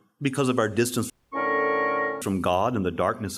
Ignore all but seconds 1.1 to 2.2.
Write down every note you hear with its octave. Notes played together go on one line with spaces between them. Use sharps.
A2 D3 C#4 A4 A#4 C#6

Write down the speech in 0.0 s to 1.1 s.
because of our distance